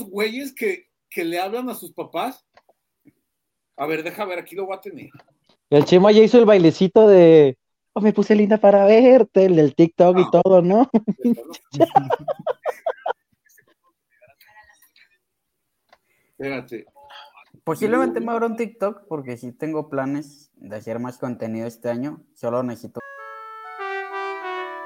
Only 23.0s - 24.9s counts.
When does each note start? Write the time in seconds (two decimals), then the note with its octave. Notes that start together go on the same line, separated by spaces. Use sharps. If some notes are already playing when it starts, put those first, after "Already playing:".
Already playing: C#5
23.18 A4
23.64 F#5
23.80 G4
24.11 E4 G4
24.42 F#4
24.57 D5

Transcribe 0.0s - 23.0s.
güeyes que, que le hablan a sus papás. A ver, deja ver, aquí lo voy a tener. El Chema ya hizo el bailecito de. Oh, me puse linda para verte, el del TikTok y todo, ¿no? Espérate. Posiblemente me abra un TikTok porque sí tengo planes de hacer más contenido este año. Solo necesito